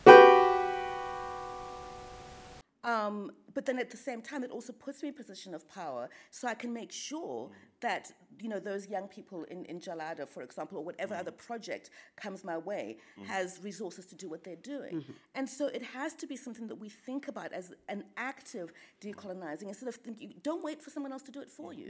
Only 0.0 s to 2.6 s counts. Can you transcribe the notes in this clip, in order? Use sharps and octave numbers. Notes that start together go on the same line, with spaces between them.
F#4 G4 B4 G5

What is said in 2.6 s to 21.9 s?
Um, but then at the same time, it also puts me in a position of power so I can make sure that, you know, those young people in, in Jalada, for example, or whatever other project comes my way, has resources to do what they're doing. Mm-hmm. And so it has to be something that we think about as an active decolonizing instead of thinking, don't wait for someone else to do it for you.